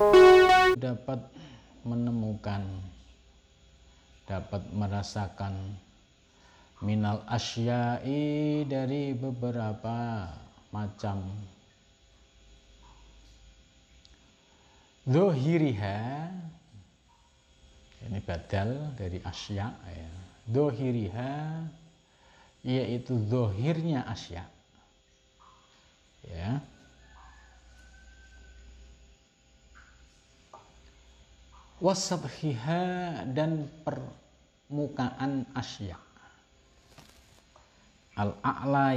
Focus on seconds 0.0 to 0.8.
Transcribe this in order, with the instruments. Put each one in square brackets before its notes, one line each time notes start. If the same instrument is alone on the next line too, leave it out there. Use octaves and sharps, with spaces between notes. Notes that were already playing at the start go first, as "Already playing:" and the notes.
Already playing: [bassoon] G#3
[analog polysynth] F#4
F#4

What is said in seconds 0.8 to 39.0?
dapat menemukan dapat merasakan minal asyai dari beberapa macam. Zohiriha ini badal dari asya ya. Zohiriha yaitu zohirnya asya. Ya. Wasabhiha dan permukaan asya al-a'la